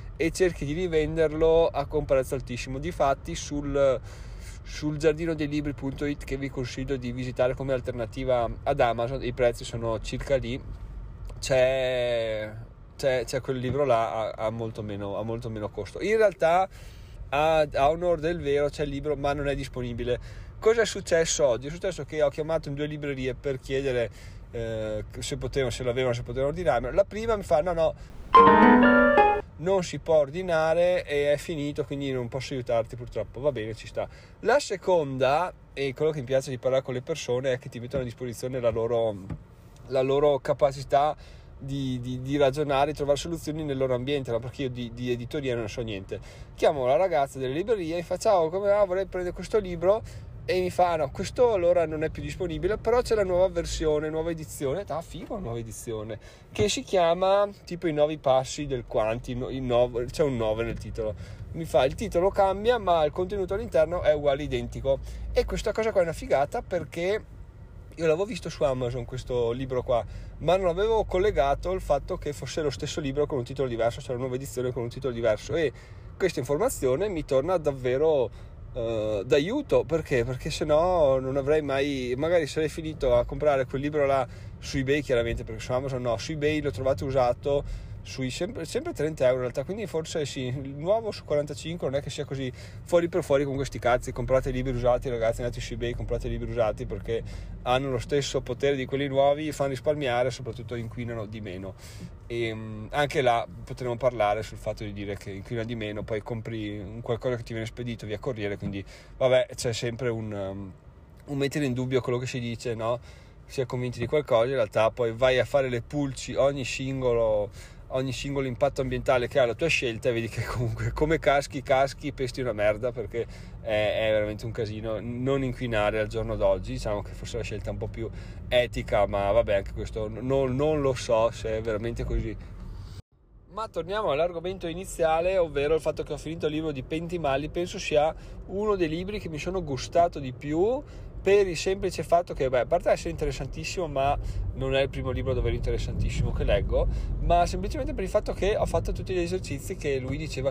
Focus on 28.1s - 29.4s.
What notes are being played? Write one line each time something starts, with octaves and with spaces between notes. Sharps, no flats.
G2 A#4 C6
G#3 A3 D#4
B3
C#5 D5 F6
G#4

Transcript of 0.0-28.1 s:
e cerchi di rivenderlo a un prezzo altissimo, difatti sul sul giardino dei libri.it che vi consiglio di visitare come alternativa ad Amazon, i prezzi sono circa lì, c'è, c'è, c'è quel libro là a, a, molto meno, a, molto meno, costo. In realtà a, a onore del vero c'è il libro ma non è disponibile. Cosa è successo oggi? È successo che ho chiamato in due librerie per chiedere eh, se potevano, se l'avevano, se potevano ordinarmelo. La prima mi fa: No, no,